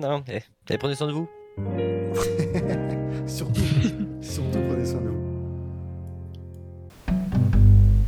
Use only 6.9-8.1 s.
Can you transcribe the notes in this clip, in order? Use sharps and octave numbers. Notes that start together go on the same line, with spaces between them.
E3 F#3
G2 B2
G1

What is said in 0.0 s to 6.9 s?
hein. Eh, allez, prenez soin de vous.